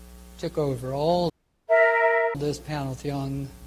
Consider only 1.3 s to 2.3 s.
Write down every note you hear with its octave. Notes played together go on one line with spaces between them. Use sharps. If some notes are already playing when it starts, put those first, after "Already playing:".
A#4 E5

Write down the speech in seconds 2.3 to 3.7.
this penalty on